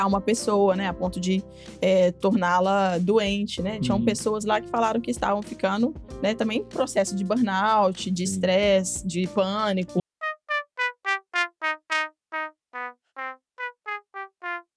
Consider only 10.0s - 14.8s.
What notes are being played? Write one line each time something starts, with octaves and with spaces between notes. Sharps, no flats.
D#5
D5
B4
G4
F4
D#4
D#4
D#4
B3
C4
B4
G#4
G4
F4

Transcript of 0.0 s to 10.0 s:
uma pessoa, né, a ponto de é, torná-la doente, né? Tinham Uhum. pessoas lá que falaram que estavam ficando, né, também processo de burnout, de estresse, de pânico.